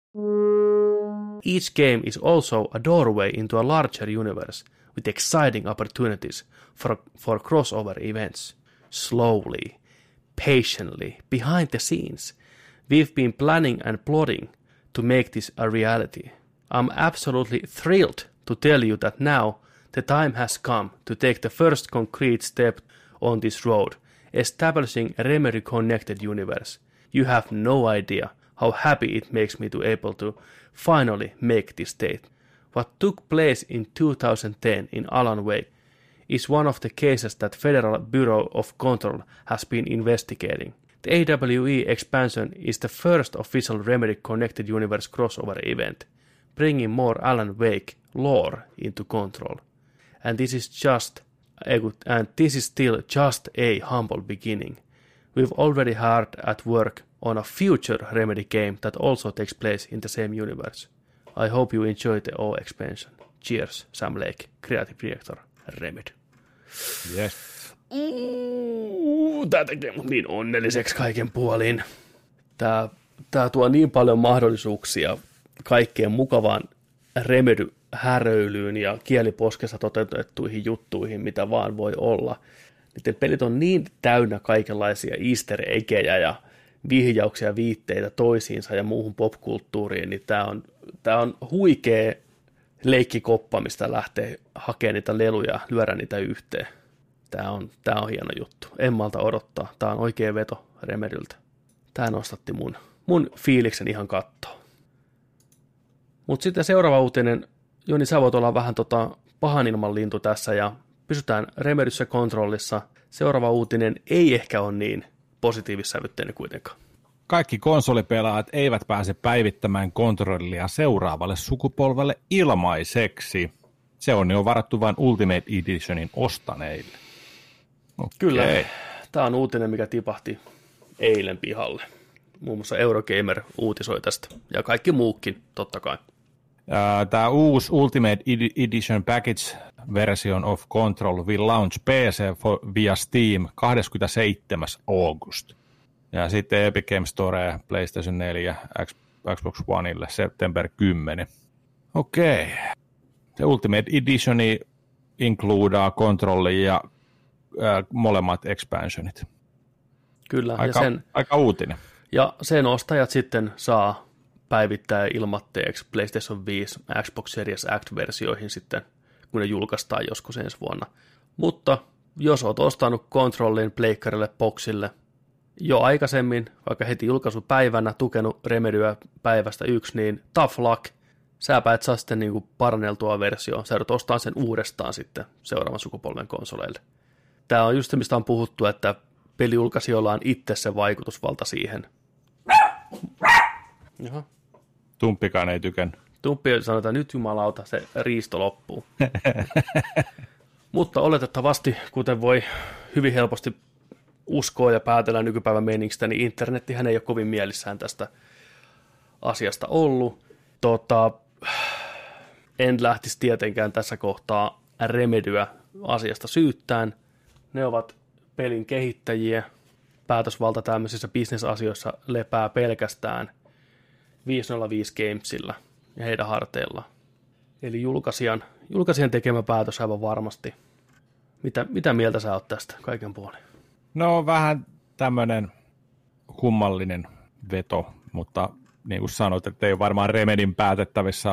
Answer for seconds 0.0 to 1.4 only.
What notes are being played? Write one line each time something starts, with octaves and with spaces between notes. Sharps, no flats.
G#3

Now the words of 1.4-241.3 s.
each game is also a doorway into a larger universe with exciting opportunities for, for crossover events. Slowly, patiently, behind the scenes, we've been planning and plotting to make this a reality. I'm absolutely thrilled to tell you that now the time has come to take the first concrete step on this road, establishing a Remedy connected universe. You have no idea how happy it makes me to be able to finally make this date. What took place in 2010 in Alan Wake is one of the cases that Federal Bureau of Control has been investigating. The AWE expansion is the first official Remedy Connected Universe crossover event, bringing more Alan Wake lore into Control. And this is just and this is still just a humble beginning. We've already hard at work on a future Remedy game that also takes place in the same universe. I hope you enjoy the O expansion. Cheers, Sam Lake, Creative Director, Remedy. Yes. Uh, tämä tekee mut niin onnelliseksi kaiken puolin. Tämä, tämä tuo niin paljon mahdollisuuksia kaikkeen mukavaan remedy häröilyyn ja kieliposkessa toteutettuihin juttuihin, mitä vaan voi olla. Niiden pelit on niin täynnä kaikenlaisia easter eggejä ja vihjauksia viitteitä toisiinsa ja muuhun popkulttuuriin, niin tämä on, tämä on huikea leikkikoppa, mistä lähtee hakemaan niitä leluja ja lyödä niitä yhteen. Tämä on, tämä on hieno juttu. En malta odottaa. Tämä on oikea veto Remedyltä. Tämä nostatti mun, mun fiiliksen ihan kattoon. Mutta sitten seuraava uutinen. Joni, sä voit olla vähän tota pahan ilman lintu tässä ja pysytään Remedyssä kontrollissa. Seuraava uutinen ei ehkä ole niin positiivissävytteinen kuitenkaan. Kaikki konsolipelaajat eivät pääse päivittämään kontrollia seuraavalle sukupolvelle ilmaiseksi. Se on jo varattu vain Ultimate Editionin ostaneille. Okay. Kyllä, tämä on uutinen, mikä tipahti eilen pihalle. Muun muassa Eurogamer uutisoi tästä, ja kaikki muukin, totta kai. Tämä uusi Ultimate Edition Package version of Control will launch PC via Steam 27. August. Ja sitten Epic Games Store, PlayStation 4, Xbox Oneille September 10. Okei. Okay. Se Ultimate Editioni includaa kontrolli ja äh, molemmat expansionit. Kyllä. Aika, ja sen, aika uutinen. Ja sen ostajat sitten saa päivittää ilmatteeksi PlayStation 5, Xbox Series X-versioihin sitten, kun ne julkaistaan joskus ensi vuonna. Mutta jos oot ostanut kontrollin pleikkarille, boxille jo aikaisemmin, vaikka heti julkaisupäivänä tukenut Remedyä päivästä yksi, niin tough luck. Sä et saa sitten niin paranneltua versiota. Sä joudut ostaa sen uudestaan sitten seuraavan sukupolven konsoleille. Tämä on just se, mistä on puhuttu, että pelijulkaisijoilla on itse se vaikutusvalta siihen. Jaha. Tumppikaan ei tykän. Tumppi että nyt jumalauta, se riisto loppuu. Mutta oletettavasti, kuten voi hyvin helposti uskoa ja päätellä nykypäivän meningistä, niin internettihän ei ole kovin mielissään tästä asiasta ollut. Tota, en lähtisi tietenkään tässä kohtaa Remedyä asiasta syyttään. Ne ovat pelin kehittäjiä. Päätösvalta tämmöisissä bisnesasioissa lepää pelkästään 505 Gamesilla ja heidän harteilla. Eli julkaisijan, julkaisijan tekemä päätös aivan varmasti. Mitä, mitä mieltä sä oot tästä kaiken puolin? No vähän tämmöinen kummallinen veto, mutta niin kuin sanoit, että ei ole varmaan Remedin päätettävissä